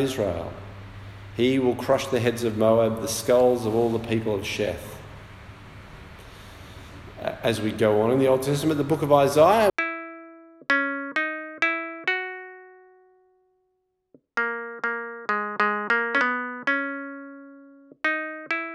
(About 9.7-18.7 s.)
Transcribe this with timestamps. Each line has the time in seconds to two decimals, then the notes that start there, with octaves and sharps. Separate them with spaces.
9.78 E4
10.70 C#4
11.16 D#4
11.62 E4
12.08 F#4
14.37 A#3
14.84 A#3
15.29 G#3
15.60 G#3
15.90 A#3
16.15 C#4
16.21 B3
16.67 C#4
18.04 D#4
18.51 E4